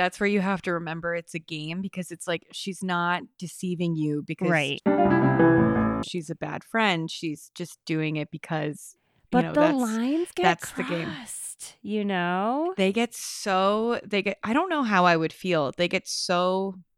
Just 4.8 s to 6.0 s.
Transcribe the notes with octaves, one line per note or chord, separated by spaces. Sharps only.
G3 D4
F4
C2
E4
C3 E4
E3
A1
A1